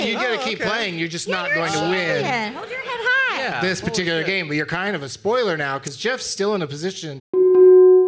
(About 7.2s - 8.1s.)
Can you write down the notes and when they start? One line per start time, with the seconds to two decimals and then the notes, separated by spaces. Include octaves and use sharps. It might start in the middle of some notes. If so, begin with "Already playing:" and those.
7.34 F#4
7.55 F#4